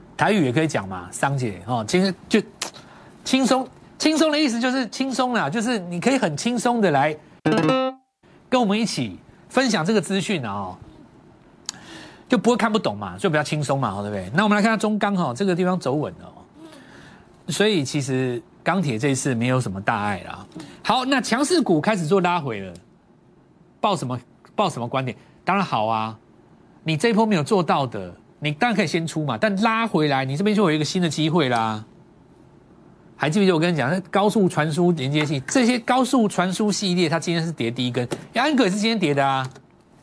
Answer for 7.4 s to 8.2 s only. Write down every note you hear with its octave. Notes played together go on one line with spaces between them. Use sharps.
D#3
A3
E3
D#3
C4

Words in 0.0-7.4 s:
台语也可以讲嘛，桑姐哦，其实就轻松，轻松的意思就是轻松啦，就是你可以很轻松的来